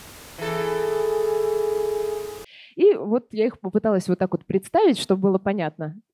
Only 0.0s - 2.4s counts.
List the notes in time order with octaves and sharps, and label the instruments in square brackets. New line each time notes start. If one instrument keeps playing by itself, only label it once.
[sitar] E3 A4 [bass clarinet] G#4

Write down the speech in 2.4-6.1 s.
И вот я их попыталась вот так вот представить, чтобы было понятно.